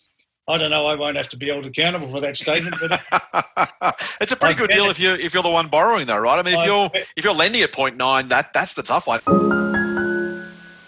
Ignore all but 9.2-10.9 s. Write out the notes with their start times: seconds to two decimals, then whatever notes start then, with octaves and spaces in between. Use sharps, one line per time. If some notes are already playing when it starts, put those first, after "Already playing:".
9.27 F3 G#3 C#4 D#6
9.51 F6
9.74 G#6
9.97 F#6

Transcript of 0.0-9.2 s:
I don't know. I won't have to be held accountable for that statement. But it's a pretty good deal if you if you're the one borrowing, though, right? I mean, if you're if you're lending at 0.9, that that's the tough one.